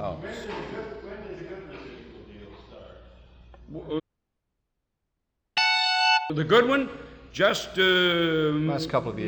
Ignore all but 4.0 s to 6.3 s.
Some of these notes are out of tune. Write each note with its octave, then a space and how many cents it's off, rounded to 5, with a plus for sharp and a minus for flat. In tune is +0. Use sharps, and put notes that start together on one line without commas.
F#5 +0 A5 +0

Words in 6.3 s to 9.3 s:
Uh, the good one? Just uh, last couple of years.